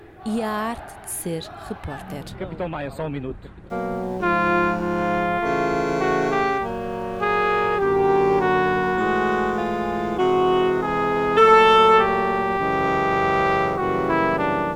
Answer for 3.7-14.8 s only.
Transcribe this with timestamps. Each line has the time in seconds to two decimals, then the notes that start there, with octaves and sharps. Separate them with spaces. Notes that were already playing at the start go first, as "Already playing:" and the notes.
Already playing: B2 F#3 A#3
4.19 G#2 F3 G#3 F4
4.79 F4
5.40 C#3 E3 A3
5.99 F#4
6.29 G4
6.59 A#2 F#3 A#3
7.19 G#4
7.78 F#2 D3 F#3 A#3 G4
8.38 F#4
8.98 A2 E3 G#3
9.58 F4
10.18 C3 E3 G#3 F#4
10.78 G#4
11.37 A#2 F#3 A3 A4
11.98 G4
12.58 F#2 C#3 E3 G#3
13.77 F#2 C#3 E3 G3 A#3 F#4
14.06 E4
14.36 D4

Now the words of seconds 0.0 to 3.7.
e a arte de ser repórter. Capitão Maia, só um minuto.